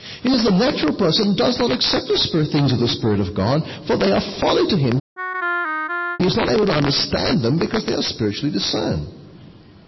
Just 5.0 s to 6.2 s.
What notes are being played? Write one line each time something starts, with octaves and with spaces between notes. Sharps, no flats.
F#4
F#4
F4
D#4
F4